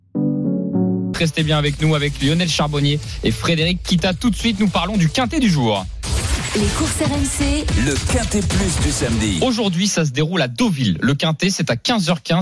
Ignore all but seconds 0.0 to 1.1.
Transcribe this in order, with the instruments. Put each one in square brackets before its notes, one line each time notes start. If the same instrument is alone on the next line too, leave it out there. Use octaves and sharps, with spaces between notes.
[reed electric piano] D3 G3 B3 D4
F#3 A3 C#4
A2 F#3 C#4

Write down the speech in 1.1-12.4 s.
Restez bien avec nous avec Lionel Charbonnier et Frédéric Kita. Tout de suite, nous parlons du quintet du jour. Les courses RMC, Le Quintet Plus du samedi. Aujourd'hui, ça se déroule à Deauville. Le quintet, c'est à 15h15.